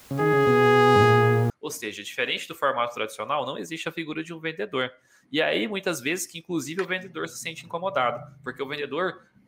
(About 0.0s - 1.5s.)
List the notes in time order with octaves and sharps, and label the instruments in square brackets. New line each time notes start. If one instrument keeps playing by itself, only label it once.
[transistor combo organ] C#3
[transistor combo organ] D#3 [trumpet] G#4
[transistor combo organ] C#3
B2
G#2
A#2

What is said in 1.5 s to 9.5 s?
Ou seja, diferente do formato tradicional, não existe a figura de um vendedor. E aí, muitas vezes, que inclusive o vendedor se sente incomodado, porque o vendedor